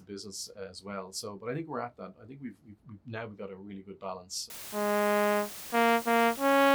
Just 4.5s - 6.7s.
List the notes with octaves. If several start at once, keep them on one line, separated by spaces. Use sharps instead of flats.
G#3
A#3
A#3
C#4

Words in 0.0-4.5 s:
business as well. So, but I think we're at that. I think we've, we've, we've now we've got a really good balance,